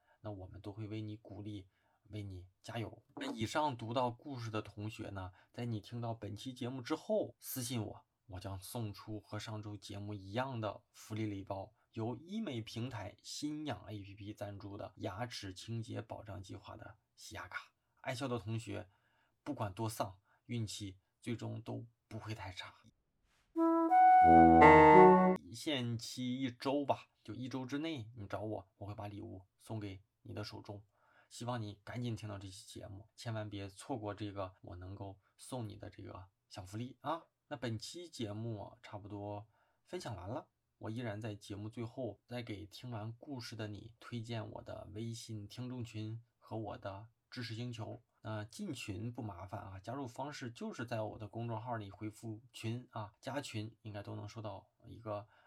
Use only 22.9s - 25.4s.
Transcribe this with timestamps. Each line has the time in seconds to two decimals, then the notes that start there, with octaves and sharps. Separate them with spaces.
23.56 E4
23.90 F#5
24.24 E2
24.61 D#3 A5
24.93 F#3 F#4